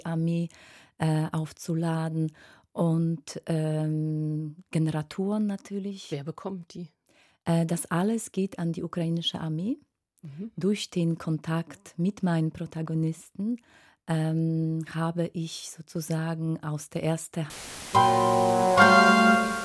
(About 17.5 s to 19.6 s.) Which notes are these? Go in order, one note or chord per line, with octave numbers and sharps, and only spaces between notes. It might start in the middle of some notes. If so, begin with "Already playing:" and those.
A#2 F#3 G5 B5 C6
G3 A3 C5 F5 C#6 F6 G6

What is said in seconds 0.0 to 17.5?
Armee äh, aufzuladen und ähm, Generatoren natürlich. Wer bekommt die? Äh, das alles geht an die ukrainische Armee. Mhm. Durch den Kontakt mit meinen Protagonisten ähm, habe ich sozusagen aus der ersten